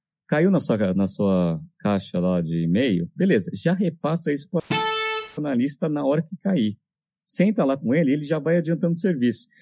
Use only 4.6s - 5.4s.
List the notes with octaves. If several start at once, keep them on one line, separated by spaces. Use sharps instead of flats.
A4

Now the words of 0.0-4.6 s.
caiu na sua, na sua caixa lá de e-mail, beleza, já repassa isso para o